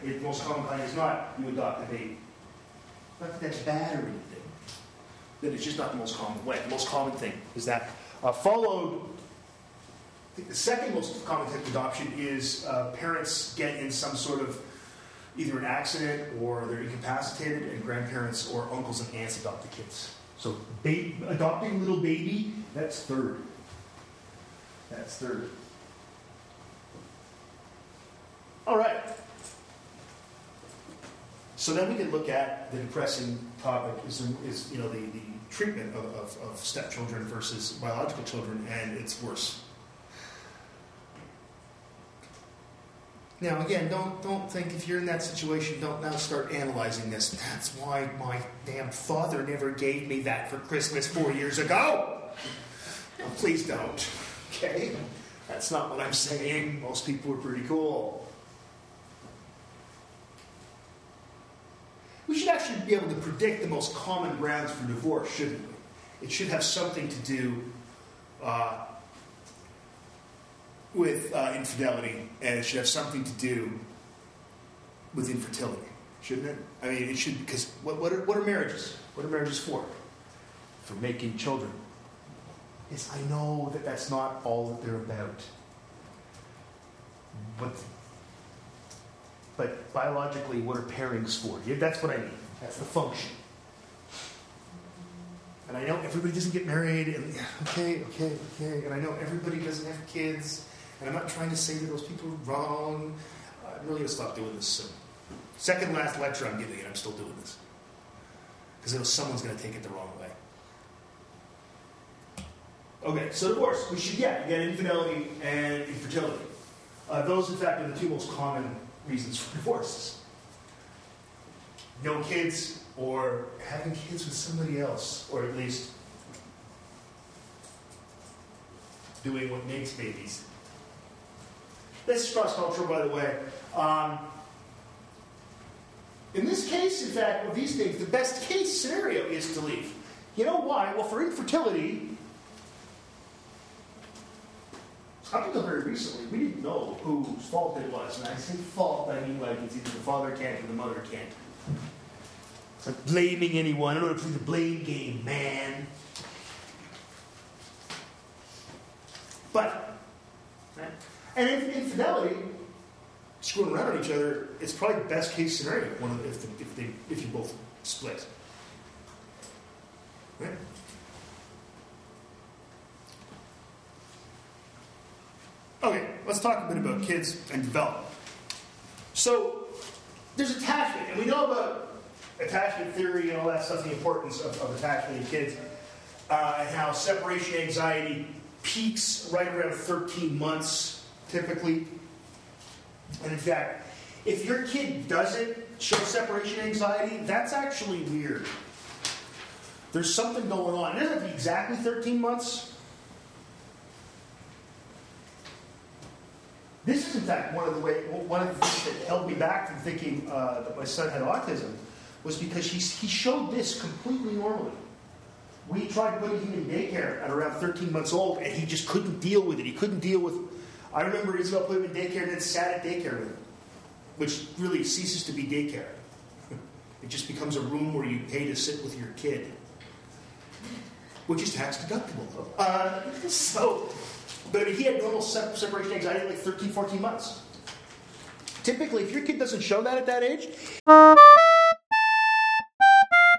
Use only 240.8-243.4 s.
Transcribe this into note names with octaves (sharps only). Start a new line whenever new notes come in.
D#4
D5
E5
A5
G5
F5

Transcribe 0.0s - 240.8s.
The most common kind is not you adopt a baby. Not that that's bad or anything. That it's just not the most common way. The most common thing is that uh, followed. I think the second most common type of adoption is uh, parents get in some sort of either an accident or they're incapacitated, and grandparents or uncles and aunts adopt the kids. So ba- adopting a little baby, that's third. That's third. All right. So then we can look at the depressing topic is, is you know the, the treatment of, of, of stepchildren versus biological children, and it's worse. Now again, don't don't think if you're in that situation, don't now start analyzing this. That's why my damn father never gave me that for Christmas four years ago. Please don't. Okay? That's not what I'm saying. Most people are pretty cool. We should actually be able to predict the most common grounds for divorce, shouldn't we? It should have something to do uh, with uh, infidelity, and it should have something to do with infertility, shouldn't it? I mean, it should because what, what, are, what are marriages? What are marriages for? For making children. Yes, I know that that's not all that they're about, but but biologically, what are pairings for? Yeah, that's what I mean. That's the function. And I know everybody doesn't get married, and okay, okay, okay. And I know everybody doesn't have kids, and I'm not trying to say that those people are wrong. I'm really going to stop doing this soon. Second last lecture I'm giving, and I'm still doing this. Because I know someone's going to take it the wrong way. Okay, so divorce. We should, yeah, get infidelity and infertility. Uh, those, in fact, are the two most common reasons for divorces. No kids, or having kids with somebody else, or at least doing what makes babies. This is cross cultural, by the way. Um, in this case, in fact, of these things, the best case scenario is to leave. You know why? Well, for infertility, up until very recently, we didn't know whose fault it was. And I say fault, I mean like it's either the father can't or the mother can't. It's Like blaming anyone. I don't want to play the blame game, man. But? And if infidelity, screwing around on each other, it's probably best case scenario one of if, the, if, they, if you both split. Right? Okay, let's talk a bit about kids and development. So, there's attachment, and we know about attachment theory and all that stuff, the importance of, of attachment in kids, uh, and how separation anxiety peaks right around 13 months, typically. And in fact, if your kid doesn't show separation anxiety, that's actually weird. There's something going on. It doesn't have to be exactly 13 months, This is, in fact, one of the way one of the things that held me back from thinking uh, that my son had autism was because he, he showed this completely normally. We tried putting him in daycare at around 13 months old, and he just couldn't deal with it. He couldn't deal with. I remember Isabel put him in daycare and then sat at daycare with him, which really ceases to be daycare. It just becomes a room where you pay to sit with your kid, which is tax deductible, though. Uh, so, but I mean, he had normal separation anxiety like 13, 14 months. Typically, if your kid doesn't show that at that age,